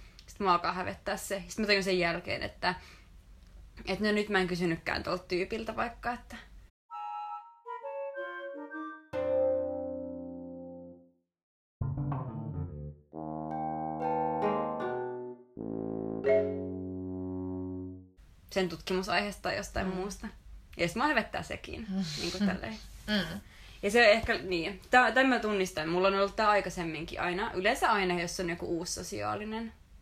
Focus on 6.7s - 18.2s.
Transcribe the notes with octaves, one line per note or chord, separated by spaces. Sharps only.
G#5 A#5 E6
A#4 B5
C#5 A5
F4 C#5 C6 G6
D4 A#4
D#4 D6 G6
F2 C4 D4
A2 C#3
G1 C#3 B3 D4
B2 D3 E3 F3
A2 D3 D#3
F2 D3
D2
D#2
G5
B4 G5 A5
G#3 A#3 C4
B2 D4
A1
F#2 G#4 C#5 E5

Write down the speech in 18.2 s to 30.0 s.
sen tutkimusaiheesta tai jostain mm. muusta. Ja sitten mä hävettää sekin. Mm. Niin kuin tälleen. Mm. Ja se ehkä, niin. Tämän mä tunnistan. Mulla on ollut tämä aikaisemminkin aina. Yleensä aina, jos on joku uusi sosiaalinen